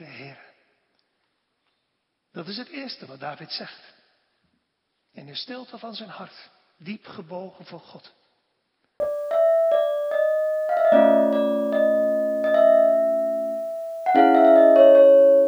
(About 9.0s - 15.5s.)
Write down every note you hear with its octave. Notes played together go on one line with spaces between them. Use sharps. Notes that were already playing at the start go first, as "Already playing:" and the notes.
Already playing: D5
E5
D5
D#5
F5
E5
D#5
A3 C#4 F4 D5
D5
D#5
D#5
E5
F#5
C#4 E4 G#4 F5
E5
E5
D#5
C#5
C#5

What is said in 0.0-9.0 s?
Heere. Dat is het eerste wat David zegt. In de stilte van zijn hart, diep gebogen voor God.